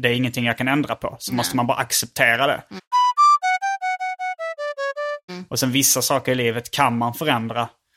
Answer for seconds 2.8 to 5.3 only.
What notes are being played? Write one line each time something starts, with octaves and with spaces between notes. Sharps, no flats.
B5
D6
F#5
G5
F#5
F#5
F#5
E5
D5
C#5
D5